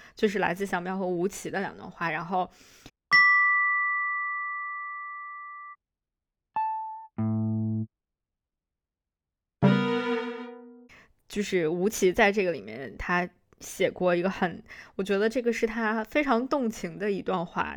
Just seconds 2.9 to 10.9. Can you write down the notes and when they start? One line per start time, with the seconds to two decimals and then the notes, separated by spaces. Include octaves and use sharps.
3.12 D6 B6
6.56 A5
7.18 A2
9.63 C#3 G3 B3 A#4